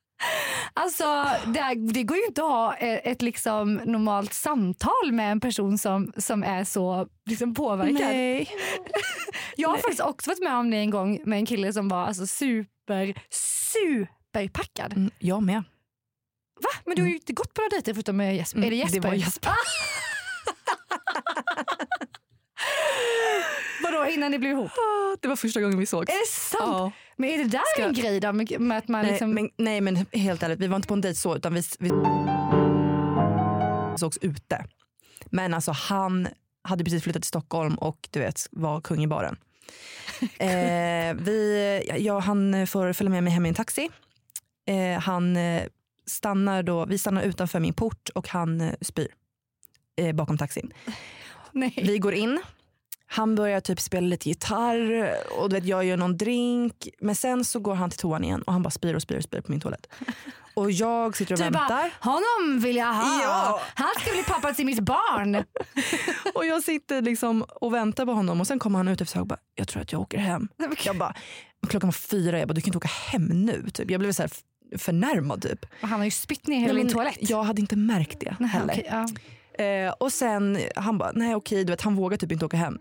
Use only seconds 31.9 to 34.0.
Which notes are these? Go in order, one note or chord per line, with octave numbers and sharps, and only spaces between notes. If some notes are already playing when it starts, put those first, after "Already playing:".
Already playing: F#2 D3 G3
A5
G5
F#2 D3 G3
G#2 E3 G#3 F5
F#5
F#5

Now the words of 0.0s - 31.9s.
Alltså det, det går ju inte att ha ett, ett liksom normalt samtal med en person som, som är så liksom påverkad. Nej. Jag har faktiskt också varit med om det en gång med en kille som var alltså super, superpackad. Mm, jag med. Va? Men du har ju inte gått på några dejter förutom med Jesper. är det Jesper? Mm, Det var Jesper. Vadå innan ni blev ihop? Ah, Det var första gången vi sågs. Är det sant? Ja. Men är det där Ska- en grej då med att man Nej, liksom... men, nej men helt ärligt, vi var inte på en dejt så utan vi, vi